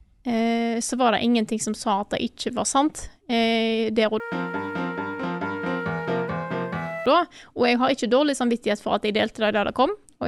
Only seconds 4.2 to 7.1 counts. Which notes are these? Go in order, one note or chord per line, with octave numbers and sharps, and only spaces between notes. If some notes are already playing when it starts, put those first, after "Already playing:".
Already playing: A#4
F3 C4
G2
F3 C4
G2
F3 C4
G2 A#4
F3 C4
E2
C3 F3 A#3
E2 C5
C3 F3 A#3
E2 E5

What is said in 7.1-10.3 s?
da. Og jeg har ikke dårlig samvittighet for at jeg delte det da det kom, og